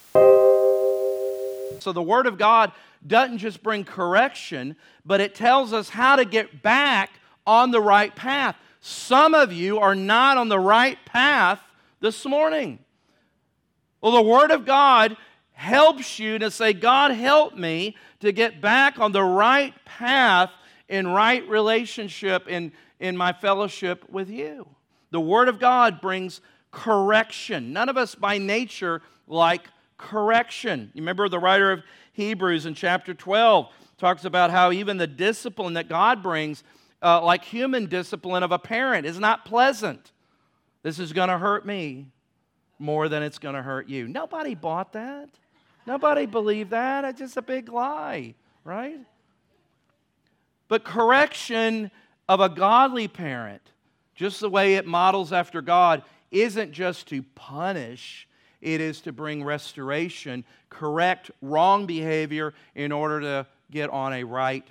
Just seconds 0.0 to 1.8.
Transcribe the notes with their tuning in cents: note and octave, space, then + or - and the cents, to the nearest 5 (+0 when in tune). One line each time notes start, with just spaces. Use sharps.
G4 +0 C5 +0 D#5 +0